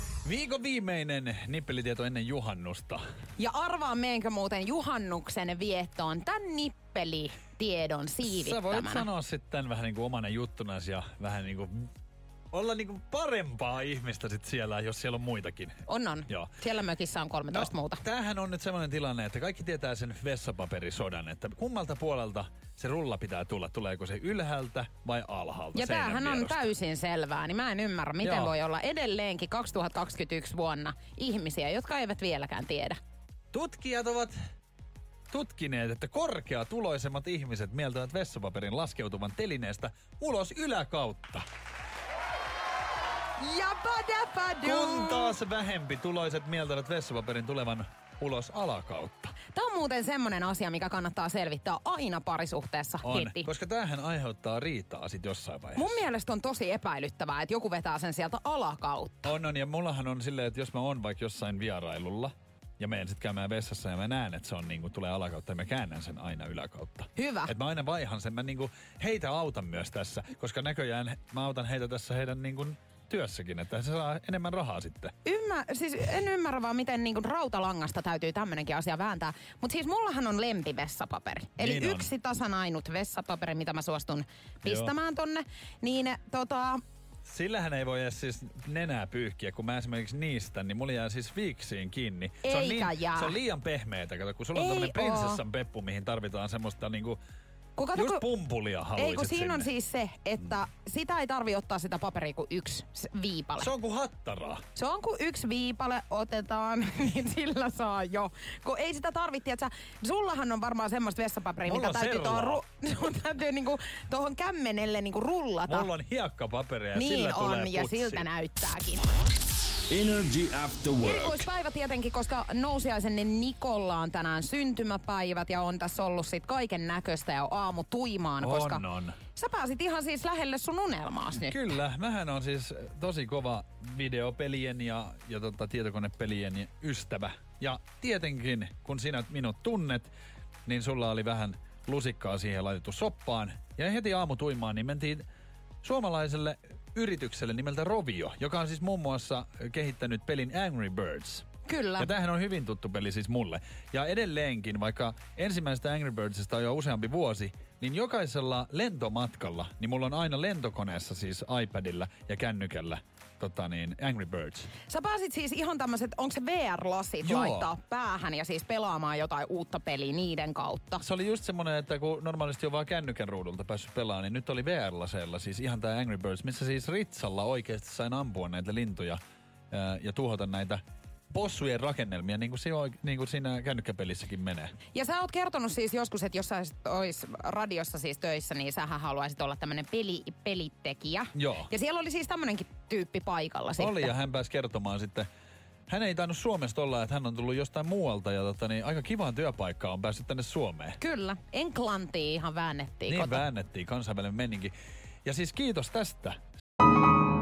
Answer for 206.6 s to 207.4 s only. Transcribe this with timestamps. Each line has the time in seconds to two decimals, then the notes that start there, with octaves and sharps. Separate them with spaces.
206.79 E1 D#2 D#3 B5 D#6
206.96 C#6
207.03 B5 D#6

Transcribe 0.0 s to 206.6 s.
Viikon viimeinen nippelitieto ennen juhannusta. Ja arvaa meenkö muuten juhannuksen viettoon tämän nippelitiedon Sä siivittämänä. voit sanoa sitten vähän niin kuin omana juttunas ja vähän niin kuin olla niin kuin parempaa ihmistä sit siellä, jos siellä on muitakin. On on. Joo. Siellä mökissä on 13 muuta. Tämähän on nyt semmoinen tilanne, että kaikki tietää sen vessapaperisodan, että kummalta puolelta se rulla pitää tulla. Tuleeko se ylhäältä vai alhaalta? Ja tämähän on täysin selvää, niin mä en ymmärrä, miten Joo. voi olla edelleenkin 2021 vuonna ihmisiä, jotka eivät vieläkään tiedä. Tutkijat ovat tutkineet, että korkeatuloisemmat ihmiset mieltävät vessapaperin laskeutuvan telineestä ulos yläkautta. Ja Kun taas vähempi tuloiset mieltävät vessapaperin tulevan ulos alakautta. Tämä on muuten semmonen asia, mikä kannattaa selvittää aina parisuhteessa On, heti. koska tämähän aiheuttaa riitaa sit jossain vaiheessa. Mun mielestä on tosi epäilyttävää, että joku vetää sen sieltä alakautta. On, on, ja mullahan on silleen, että jos mä oon vaikka jossain vierailulla, ja menen sitten käymään vessassa ja mä näen, että se on niinku, tulee alakautta ja mä käännän sen aina yläkautta. Hyvä. Et mä aina vaihan sen. Mä niinku, heitä autan myös tässä, koska näköjään mä autan heitä tässä heidän niinku, työssäkin, että se saa enemmän rahaa sitten. Ymmär, siis en ymmärrä vaan, miten niinku rautalangasta täytyy tämmöinenkin asia vääntää. Mutta siis mullahan on lempi vessapaperi. Eli Niin on. yksi tasan ainut vessapaperi, mitä mä suostun pistämään tonne. Niin tota, Sillähän ei voi edes siis nenää pyyhkiä, kun mä esimerkiksi niistä, niin mulla jää siis viiksiin kiinni. se on, Eikä niin, jää. se on liian pehmeätä, kato, kun sulla on Ei tämmönen prinsessan peppu, mihin tarvitaan semmoista niinku, kun kato, just kun- pumpulia haluaisit Ei kun siinä sinne. on siis se, että sitä ei tarvi ottaa sitä paperia kuin yksi viipale. Se on kuin hattaraa. Se on kun yksi viipale otetaan, niin sillä saa jo. Kun ei sitä tarvitse, että sullahan on varmaan semmoista vessapaperia, Mulla mitä täytyy, tuohon, ru- sun täytyy niinku tuohon kämmenelle niinku rullata. Mulla on hiekkapaperia ja niin sillä tulee on, ja putsi. siltä näyttääkin. Energy After Work. Erikoispäivä tietenkin, koska nousiaisenne Nikolla on tänään syntymäpäivät ja on tässä ollut sit kaiken näköistä ja aamu tuimaan, On, koska on. sä pääsit ihan siis lähelle sun unelmaas nyt. Kyllä, mähän on siis tosi kova videopelien ja, ja tota, tietokonepelien ystävä. Ja tietenkin, kun sinä minut tunnet, niin sulla oli vähän lusikkaa siihen laitettu soppaan. Ja heti aamu tuimaan, niin mentiin suomalaiselle yritykselle nimeltä Rovio, joka on siis muun muassa kehittänyt pelin Angry Birds. Kyllä. Ja tämähän on hyvin tuttu peli siis mulle. Ja edelleenkin, vaikka ensimmäisestä Angry Birdsista on jo useampi vuosi, niin jokaisella lentomatkalla, niin mulla on aina lentokoneessa siis iPadilla ja kännykällä tota niin, Angry Birds. Sä pääsit siis ihan tämmöiset, onko se VR-lasit Joo. laittaa päähän ja siis pelaamaan jotain uutta peliä niiden kautta. Se oli just semmonen, että kun normaalisti on vaan kännykän ruudulta päässyt pelaamaan, niin nyt oli VR-laseilla siis ihan tää Angry Birds, missä siis ritsalla oikeasti sain ampua näitä lintuja ja tuhota näitä possujen rakennelmia, niin kuin, se, niin kuin siinä kännykkäpelissäkin menee. Ja sä oot kertonut siis joskus, että jos sä ois radiossa siis töissä, niin sähän haluaisit olla tämmönen peli, pelitekijä. Joo. Ja siellä oli siis tämmöinenkin tyyppi paikalla Oli sitten. ja hän pääsi kertomaan sitten. Hän ei tainnut Suomesta olla, että hän on tullut jostain muualta ja tota, niin, aika kivaan työpaikkaan on päässyt tänne Suomeen. Kyllä. Englantiin ihan väännettiin Niin kota. väännettiin kansainvälinen meninki. Ja siis kiitos tästä.